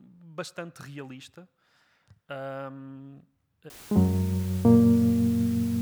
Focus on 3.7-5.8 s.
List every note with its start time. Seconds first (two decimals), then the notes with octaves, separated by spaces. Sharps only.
3.91 G#3
3.96 F#2 F#3
4.65 A#2 A#3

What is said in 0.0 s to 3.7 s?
bastante realista, uh,